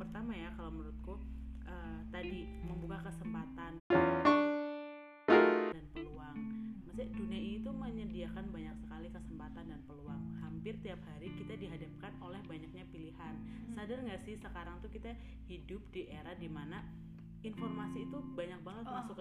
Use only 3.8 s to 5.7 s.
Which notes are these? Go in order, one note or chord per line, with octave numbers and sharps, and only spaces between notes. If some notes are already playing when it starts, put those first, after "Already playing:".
E2 C#4 F4
D4 C#6
A3 D#4 F4 F#4 G#4 A#4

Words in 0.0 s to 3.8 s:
pertama ya kalau menurutku uh, tadi membuka kesempatan